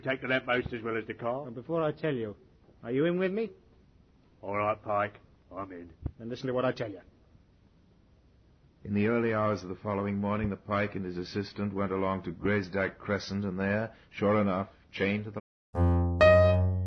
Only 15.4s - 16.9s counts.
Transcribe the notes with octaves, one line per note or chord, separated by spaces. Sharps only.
F2
F#2 D#5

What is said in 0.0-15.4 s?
Take the lamppost as well as the car? And before I tell you, are you in with me? All right, Pike. I'm in. Then listen to what I tell you. In the early hours of the following morning, the pike and his assistant went along to Graysdyke Crescent, and there, sure enough, chained to the